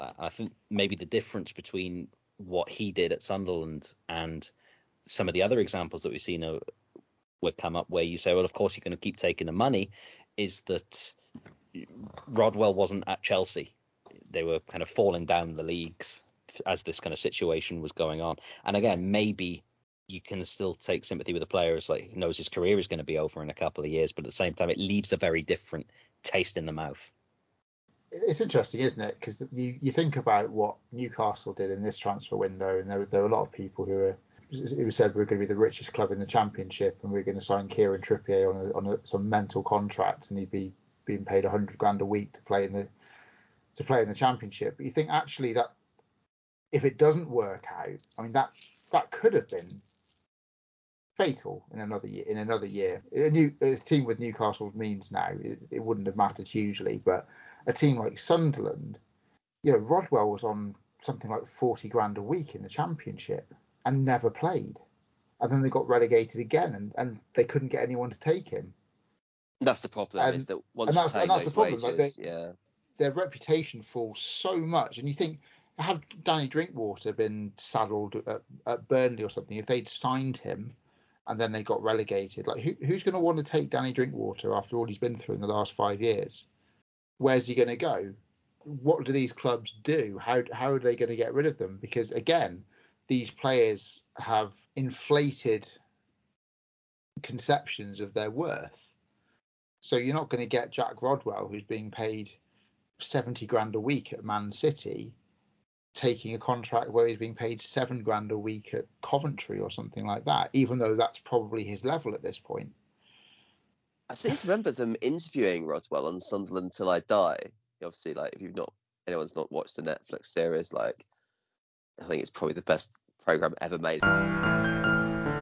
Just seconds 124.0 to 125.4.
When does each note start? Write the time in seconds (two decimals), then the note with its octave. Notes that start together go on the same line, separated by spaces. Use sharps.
124.02 G2 E3 F6
124.43 A2 E3 F6
124.64 G6
124.84 A2 E3 F6
125.26 D3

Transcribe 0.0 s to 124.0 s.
that. I think maybe the difference between what he did at Sunderland and some of the other examples that we've seen uh, would come up where you say, well, of course you're going to keep taking the money, is that Rodwell wasn't at Chelsea. They were kind of falling down the leagues as this kind of situation was going on. And again, maybe you can still take sympathy with the player as like knows his career is going to be over in a couple of years, but at the same time, it leaves a very different taste in the mouth. It's interesting, isn't it? Because you, you think about what Newcastle did in this transfer window, and there, there were a lot of people who were. It was said we're going to be the richest club in the championship, and we're going to sign Kieran Trippier on a, on a, some mental contract, and he'd be being paid hundred grand a week to play in the to play in the championship. But you think actually that if it doesn't work out, I mean that that could have been fatal in another year. In another year, a new a team with Newcastle's means now, it, it wouldn't have mattered hugely. But a team like Sunderland, you know, Rodwell was on something like forty grand a week in the championship and never played, and then they got relegated again, and, and they couldn't get anyone to take him. that's the problem And- is that once and that's- and that's the problem, like they- yeah, Their reputation falls so much, and you think had Danny Drinkwater been saddled at, at Burnley or something, if they'd signed him and then they got relegated, like who, who's going to want to take Danny Drinkwater after all he's been through in the last five years? Where's he going to go? What do these clubs do? How how are they going to get rid of them? Because again, these players have inflated conceptions of their worth. So you're not going to get Jack Rodwell, who's being paid 70 grand a week at Man City, taking a contract where he's being paid seven grand a week at Coventry or something like that, even though that's probably his level at this point. I seem to remember them interviewing Rodwell on Sunderland Till I Die. Obviously, like if you've not anyone's not watched the Netflix series, like I think it's probably the best program ever made